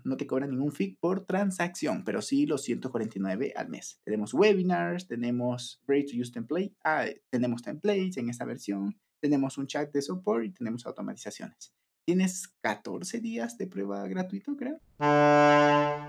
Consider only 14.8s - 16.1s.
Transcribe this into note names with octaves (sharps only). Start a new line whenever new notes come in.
D3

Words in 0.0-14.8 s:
No te cobran ningún fee por transacción, pero sí los 149 al mes. Tenemos webinars, tenemos Ready to Use Template, ah, tenemos templates en esta versión, tenemos un chat de support y tenemos automatizaciones. Tienes 14 días de prueba gratuito, creo.